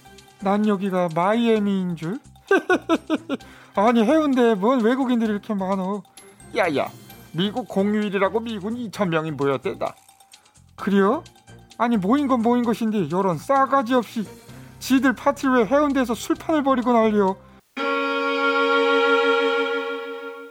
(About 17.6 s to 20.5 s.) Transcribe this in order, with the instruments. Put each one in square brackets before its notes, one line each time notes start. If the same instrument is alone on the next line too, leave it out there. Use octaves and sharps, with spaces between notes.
[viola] C#4 A#4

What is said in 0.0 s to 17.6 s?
난 여기가 마이애미인 줄. 아니 해운대에 뭔 외국인들이 이렇게 많어. 야, 야. 미국 공휴일이라고 미군 2천 명이 모였대다. 그래요? 아니 모인 건 모인 것인데 요런 싸가지 없이 지들 파티를 왜 해운대에서 술판을 벌이고 난리요?